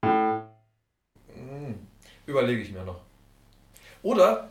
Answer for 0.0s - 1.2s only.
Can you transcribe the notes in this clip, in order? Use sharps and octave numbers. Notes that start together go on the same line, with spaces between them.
A2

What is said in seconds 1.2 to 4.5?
hm, überlege ich mir noch. Oder